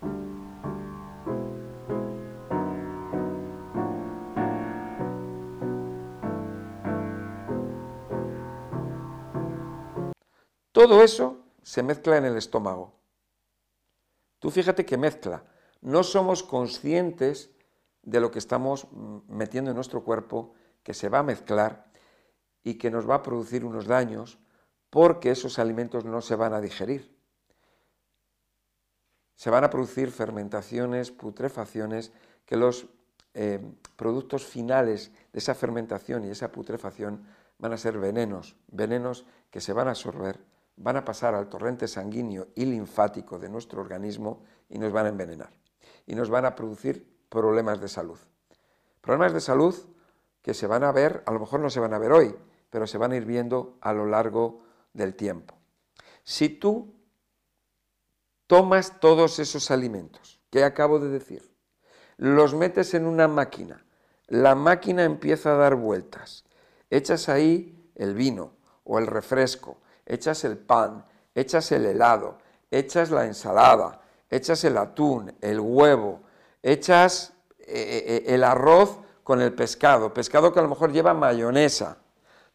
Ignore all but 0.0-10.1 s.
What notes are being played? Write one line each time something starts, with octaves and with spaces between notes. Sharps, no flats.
D2 D3 G3
D2 D3 G3
B2 G#3 C4 E4
B2 G#3 C4 E4
F#2 D3 F#3 B3 D#4
F#2 D3 F#3 B3 D#4
A2 F3 A#3 D4 F#4
A2 F3 A#3 D4 F#4
B2 F#3 B3 D4
B2 F#3 B3 D4
G2 E3 A3
G2 E3 A3
E2 B2 G#3 C4
E2 B2 G#3 C4
D2 C3 E3
D2 C3 E3
C#3 F3